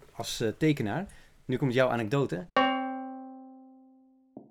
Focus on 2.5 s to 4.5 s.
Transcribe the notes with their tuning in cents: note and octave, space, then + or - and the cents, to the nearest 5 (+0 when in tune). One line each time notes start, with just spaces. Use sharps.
C4 +0 C#5 +25